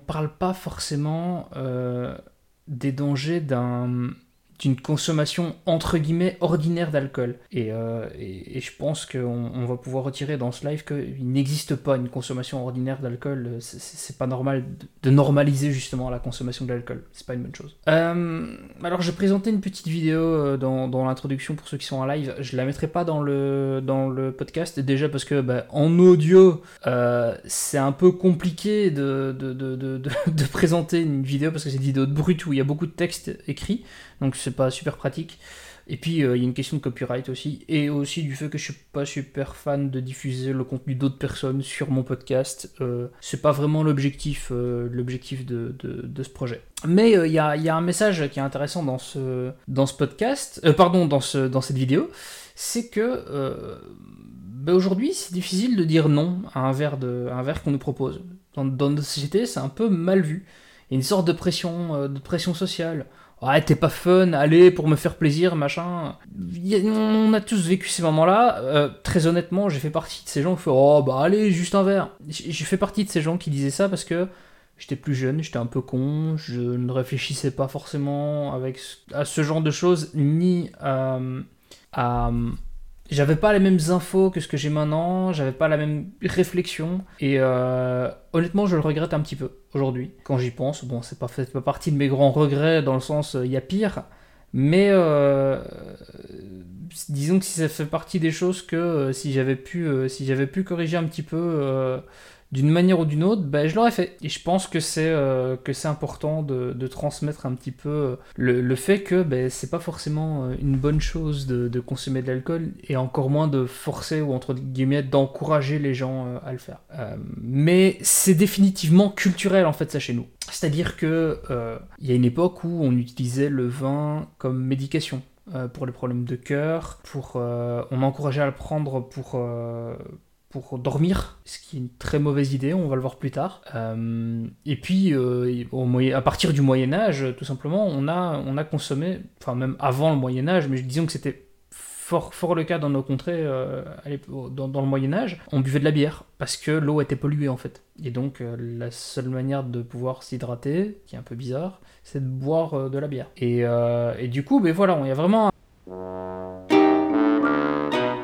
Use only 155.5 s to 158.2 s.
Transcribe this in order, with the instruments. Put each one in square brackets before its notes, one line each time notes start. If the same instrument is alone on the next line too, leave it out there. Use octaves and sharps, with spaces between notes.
[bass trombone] F#2
[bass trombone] F#2 [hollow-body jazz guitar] D#4 G4
[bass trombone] A2 [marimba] D4
[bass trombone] D2 [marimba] C#4 D6 F6
[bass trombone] B2 [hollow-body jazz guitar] F#4 D#5 A#5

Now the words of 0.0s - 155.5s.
parle pas forcément des dangers d'un d'une consommation entre guillemets ordinaire d'alcool. Et, euh, et, je pense qu'on on va pouvoir retirer dans ce live qu'il n'existe pas une consommation ordinaire d'alcool. C'est pas normal de, normaliser justement la consommation de l'alcool. C'est pas une bonne chose. Euh, alors je présentais une petite vidéo euh, dans, dans l'introduction pour ceux qui sont en live. Je la mettrai pas dans le, dans le podcast déjà parce que bah, en audio c'est un peu compliqué de, de, de, de, présenter une vidéo parce que c'est une vidéo de brut où il y a beaucoup de texte écrit. Donc c'est pas super pratique. Et puis euh, il y a une question de copyright aussi, et aussi du fait que je suis pas super fan de diffuser le contenu d'autres personnes sur mon podcast. Euh, c'est pas vraiment l'objectif, euh, l'objectif de, de, ce projet. Mais il y a, y, a, un message qui est intéressant dans ce, dans ce podcast, pardon, dans, ce, dans cette vidéo, c'est que bah, aujourd'hui c'est difficile de dire non à un verre, de, un verre qu'on nous propose. Dans, dans notre société, c'est un peu mal vu. Il y a une sorte de pression, de pression sociale ouais, t'es pas fun, allez, pour me faire plaisir, machin. on a tous vécu ces moments-là. Euh, très honnêtement, j'ai fait partie de ces gens qui font, oh bah allez, juste un verre. J'ai fait partie de ces gens qui disaient ça parce que j'étais plus jeune, j'étais un peu con, je ne réfléchissais pas forcément avec, à ce genre de choses, ni à j'avais pas les mêmes infos que ce que j'ai maintenant, j'avais pas la même réflexion, et euh, honnêtement, je le regrette un petit peu aujourd'hui, quand j'y pense. Bon, c'est pas, pas partie de mes grands regrets, dans le sens, il y a pire, mais euh, disons que si ça fait partie des choses que euh, si j'avais pu, si j'avais pu corriger un petit peu d'une manière ou d'une autre, ben, je l'aurais fait. Et je pense que c'est euh, que c'est important de, de, transmettre un petit peu euh, le, le fait que ben, c'est pas forcément euh, une bonne chose de, de consommer de l'alcool et encore moins de forcer ou entre guillemets d'encourager les gens à le faire. mais c'est définitivement culturel en fait ça chez nous. C'est-à-dire que il y a une époque où on utilisait le vin comme médication. pour les problèmes de cœur, pour on encourageait à le prendre pour pour dormir, ce qui est une très mauvaise idée, on va le voir plus tard. Euh, et puis, euh, à partir du Moyen Âge, tout simplement, on a, on a consommé, enfin même avant le Moyen Âge, mais disons que c'était fort, le cas dans nos contrées, euh, dans, le Moyen Âge, on buvait de la bière parce que l'eau était polluée en fait. Et donc euh, la seule manière de pouvoir s'hydrater, qui est un peu bizarre, c'est de boire euh, de la bière. Et, du coup, ben voilà, il y a vraiment